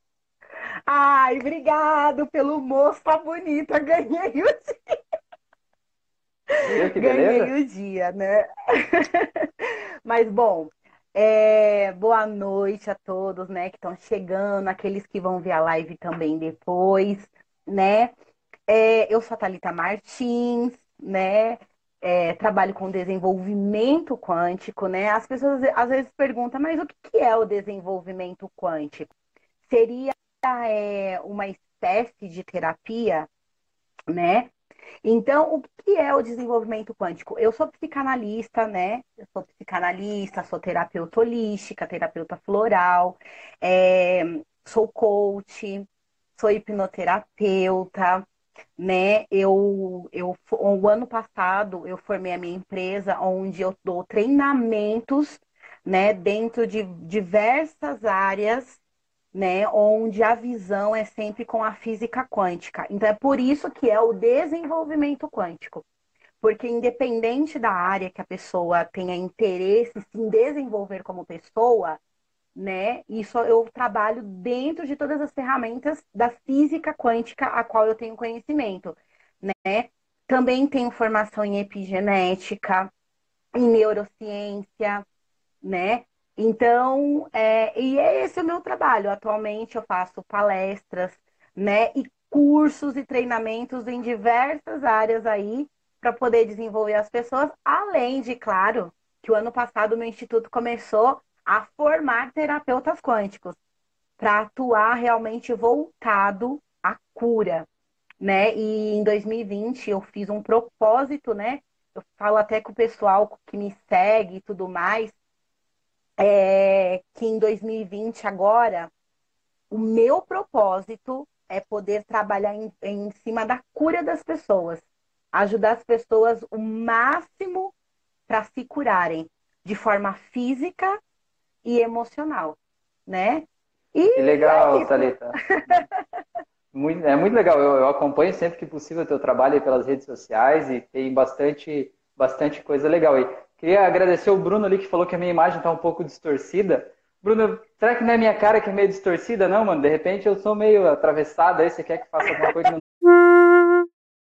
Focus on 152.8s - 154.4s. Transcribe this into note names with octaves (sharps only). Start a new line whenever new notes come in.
F4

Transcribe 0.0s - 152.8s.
Ai, obrigado pelo moça bonita, ganhei o dia. Viu? Ganhei o dia, né? Mas bom, é, boa noite a todos, né, que estão chegando, aqueles que vão ver a live também depois, né? É, eu sou a Thalita Martins, né? É, trabalho com desenvolvimento quântico, né? As pessoas às vezes perguntam, mas o que é o desenvolvimento quântico? Seria é, uma espécie de terapia, né? Então, o que é o desenvolvimento quântico? Eu sou psicanalista, né? Eu sou psicanalista, sou terapeuta holística, terapeuta floral, é, sou coach, sou hipnoterapeuta, né? Eu, eu, o ano passado, eu formei a minha empresa, onde eu dou treinamentos, né? Dentro de diversas áreas né? Onde a visão é sempre com a física quântica. Então é por isso que é o desenvolvimento quântico. Porque independente da área que a pessoa tenha interesse em desenvolver como pessoa, né? Isso eu trabalho dentro de todas as ferramentas da física quântica a qual eu tenho conhecimento, né? Também tenho formação em epigenética, em neurociência, né? Então, é, e é esse o meu trabalho. Atualmente eu faço palestras, né, e cursos e treinamentos em diversas áreas aí para poder desenvolver as pessoas, além de, claro, que o ano passado o meu instituto começou a formar terapeutas quânticos para atuar realmente voltado à cura, né? E em 2020 eu fiz um propósito, né? Eu falo até com o pessoal que me segue e tudo mais, é, que em 2020 agora o meu propósito é poder trabalhar em, em cima da cura das pessoas, ajudar as pessoas o máximo para se curarem de forma física e emocional, né? E Que legal, é. Thalita. Muito- é muito legal. Eu, eu acompanho sempre que possível o teu trabalho pelas redes sociais e tem bastante, bastante coisa legal aí. Queria agradecer o Bruno ali que falou que a minha imagem está um pouco distorcida. Bruno, será que não é minha cara que é meio distorcida, não, mano? De repente eu sou meio atravessado aí, você quer que faça alguma coisa que não